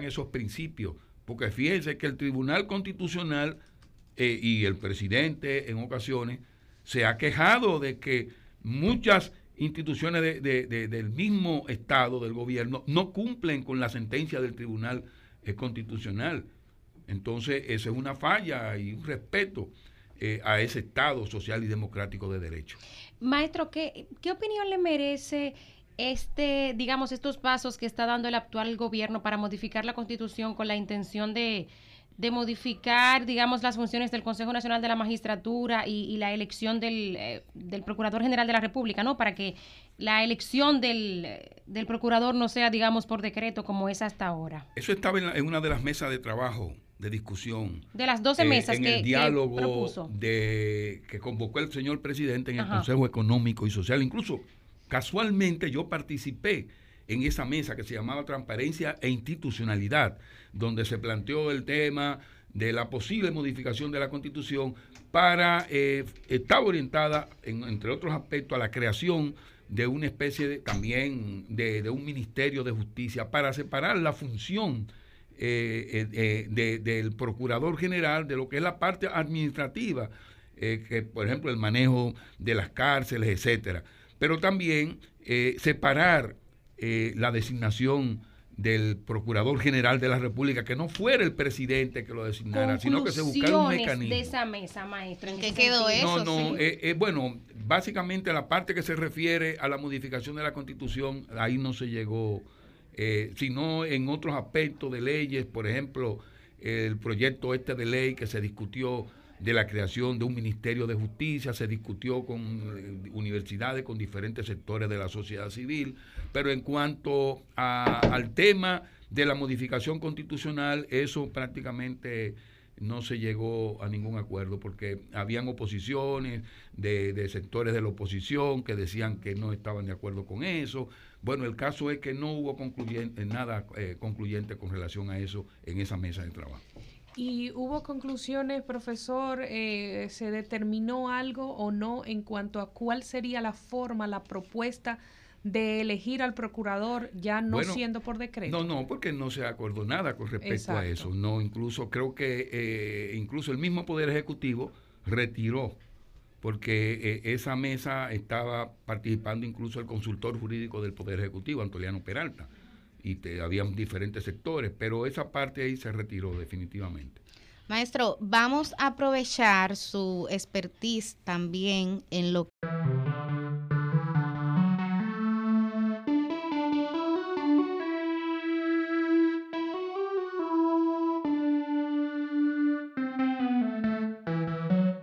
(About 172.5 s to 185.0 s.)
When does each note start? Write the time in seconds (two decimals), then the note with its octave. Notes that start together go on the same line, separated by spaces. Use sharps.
172.63 E3
172.85 C3
173.06 D3
173.28 D3
173.71 D3
173.92 E3
174.15 D3
174.35 D3
174.56 F#3
174.78 F#3
175.00 A3
176.07 D4
176.30 E4
176.51 D4
176.72 D4
176.94 E4
177.16 F#4
177.37 D4
177.58 F#4
177.80 E4
179.53 E4
179.74 F#4
179.95 G4
180.17 F#4
180.39 E4
181.25 D4
182.97 C4
183.19 C4
183.40 B3
183.61 A3
183.84 A3
184.27 E3
184.47 E3
184.70 F#3